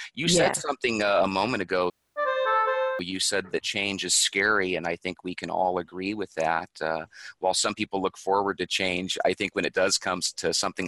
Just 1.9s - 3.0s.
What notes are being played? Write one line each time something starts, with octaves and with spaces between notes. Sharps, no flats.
D5
C5
A4
C5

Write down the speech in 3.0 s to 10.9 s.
You said that change is scary, and I think we can all agree with that. Uh, while some people look forward to change, I think when it does come to something